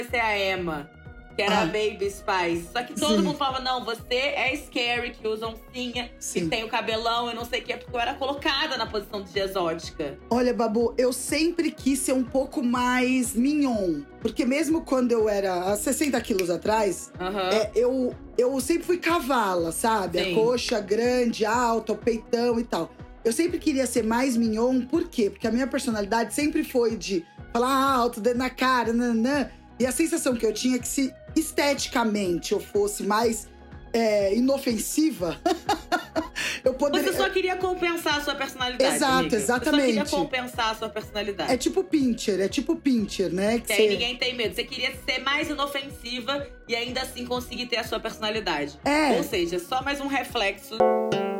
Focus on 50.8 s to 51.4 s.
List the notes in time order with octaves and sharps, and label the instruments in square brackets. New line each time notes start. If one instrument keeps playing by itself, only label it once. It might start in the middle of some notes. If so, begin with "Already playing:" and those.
Already playing: [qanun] A3 [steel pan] F#4 C5 F#5
[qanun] G3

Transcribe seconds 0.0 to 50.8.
ser a Emma, que era Ah. a Baby Spice. Só que todo Sim. mundo falava, não, você é Scary, que usa oncinha, que Sim. tem o cabelão e não sei o que, porque eu era colocada na posição de exótica. Olha, Babu, eu sempre quis ser um pouco mais mignon. Porque mesmo quando eu era há 60 quilos atrás, Aham. É, eu, eu sempre fui cavala, sabe? Sim. A coxa grande, alta, o peitão e tal. Eu sempre queria ser mais mignon, por quê? Porque a minha personalidade sempre foi de falar alto, dedo na cara, nanã. E a sensação que eu tinha é que se esteticamente eu fosse mais é, inofensiva, eu poderia. Você só queria compensar a sua personalidade. Exato, amiga. exatamente. Você só queria compensar a sua personalidade. É tipo pincher, é tipo pincher, né? Que Que aí ninguém tem medo. Você queria ser mais inofensiva e ainda assim conseguir ter a sua personalidade. É. Ou seja, só mais um reflexo